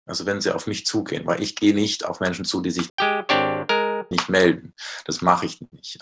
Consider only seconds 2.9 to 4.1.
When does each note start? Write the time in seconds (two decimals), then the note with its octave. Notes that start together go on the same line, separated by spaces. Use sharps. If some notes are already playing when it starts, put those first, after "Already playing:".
2.98 G#3 G4 G5
3.29 G#1 C4 D4 G4 C#5
3.69 G#3 A#4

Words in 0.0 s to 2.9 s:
Also wenn sie auf mich zugehen, weil ich gehe nicht auf Menschen zu, die sich